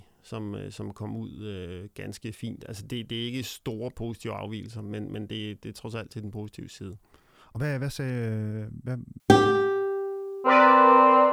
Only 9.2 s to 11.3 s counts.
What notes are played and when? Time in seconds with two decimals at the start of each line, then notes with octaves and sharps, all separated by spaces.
9.30 G4
10.46 C4 A#4 B4 D5